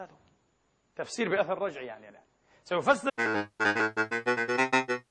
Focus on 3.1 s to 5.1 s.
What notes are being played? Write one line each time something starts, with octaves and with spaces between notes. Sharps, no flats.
A#2
A2
G#2
A2
G#2
A#2
A2
A2
A#2
B2
A#2
B2
C3
C3
B2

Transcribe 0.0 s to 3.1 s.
هذا تفسير بأثر رجعي يعني لا سيفسر